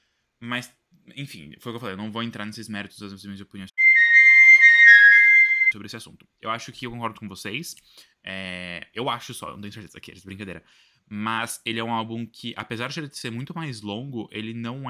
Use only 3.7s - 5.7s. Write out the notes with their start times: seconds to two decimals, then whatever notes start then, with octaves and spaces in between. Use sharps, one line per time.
3.78 C7
3.95 A#6
4.12 C7
4.61 A#6
4.86 G#6
5.11 C7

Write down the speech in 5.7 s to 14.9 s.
sobre esse assunto. Eu acho que eu concordo com vocês. É, eu acho só, não tenho certeza aqui, é brincadeira. Mas ele é um álbum que, apesar de ele ser muito mais longo, ele não